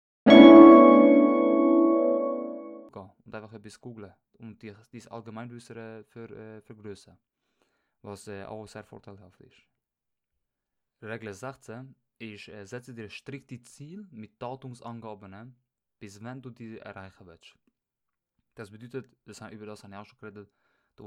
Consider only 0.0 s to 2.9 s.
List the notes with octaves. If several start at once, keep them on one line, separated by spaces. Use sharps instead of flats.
A3 B3 C#4 D4 E4 C#6